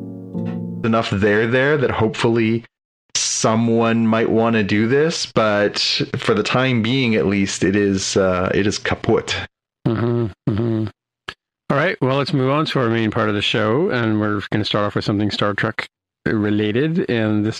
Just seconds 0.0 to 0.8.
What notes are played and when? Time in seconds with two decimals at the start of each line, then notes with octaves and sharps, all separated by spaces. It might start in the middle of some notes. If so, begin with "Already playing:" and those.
Already playing: A2 F#3 A#3 C#4
0.34 A2 F3 A#3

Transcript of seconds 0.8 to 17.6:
enough there there that hopefully someone might want to do this, but for the time being, at least, it is uh, it is kaput. hmm hmm All right. Well, let's move on to our main part of the show, and we're going to start off with something Star Trek related, and this